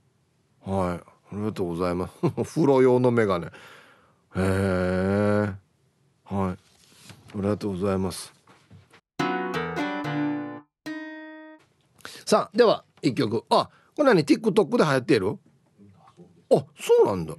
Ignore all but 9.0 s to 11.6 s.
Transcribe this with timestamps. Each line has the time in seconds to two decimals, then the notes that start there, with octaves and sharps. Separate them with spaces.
9.19 F#3 B3 C#4 D#4 F4 F#4
9.54 E2 B3 A4 A#4
9.76 F#3 G3 D4 F4 F#4
10.04 A#2 D3 B3 D4
10.86 D#4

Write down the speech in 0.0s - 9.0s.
はい。ありがとうございます。風呂用のメガネ。へえはい。ありがとうございます。